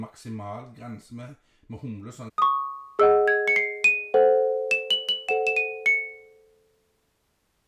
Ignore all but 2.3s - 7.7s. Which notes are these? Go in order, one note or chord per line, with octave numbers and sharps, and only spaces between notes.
D#6
C#6
G#4 D#5 F#5 E6
G#6
C#7
C7
D#7
A4 C5 F#5
E7
F#7
F#7
A4 C5 F#5 E7
E7
D#7
C#7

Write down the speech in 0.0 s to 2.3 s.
maksimal grense med, med humle som